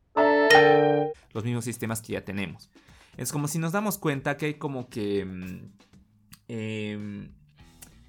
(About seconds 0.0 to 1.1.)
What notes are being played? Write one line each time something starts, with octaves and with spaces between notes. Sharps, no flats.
D4 A4 E5 A#5
D3 A#4 G5 A#6 D#7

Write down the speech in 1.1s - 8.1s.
los mismos sistemas que ya tenemos. Es como si nos damos cuenta que hay como que... Mm, em,